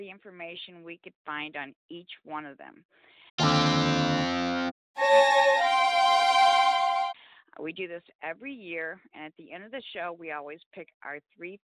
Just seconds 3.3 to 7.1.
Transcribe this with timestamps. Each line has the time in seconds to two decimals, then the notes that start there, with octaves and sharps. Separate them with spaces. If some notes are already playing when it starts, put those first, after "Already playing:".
3.40 D#2 D3 C4 F4
4.97 C#5 G#5 A5 A#6
5.61 F5 G5 C6